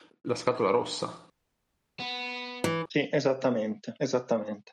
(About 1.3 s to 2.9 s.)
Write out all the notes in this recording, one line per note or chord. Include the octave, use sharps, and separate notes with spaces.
B3
E3